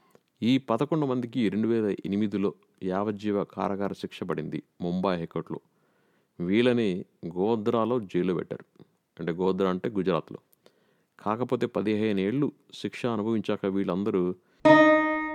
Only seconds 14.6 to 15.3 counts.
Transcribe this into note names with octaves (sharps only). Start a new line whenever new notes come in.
D#4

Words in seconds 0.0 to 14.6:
ఈ పదకొండు మందికి రెండు వేల ఎనిమిదిలో యావజ్జీవ కారాగార శిక్ష పడింది ముంబై హైకోర్టులో. వీళ్ళని గోద్రాలో జైలు పెట్టారు. అంటే గోద్రా అంటే గుజరాత్లో. కాకపోతే పదిహేను ఏళ్ళు శిక్ష అనుభవించాక వీళ్ళందరూ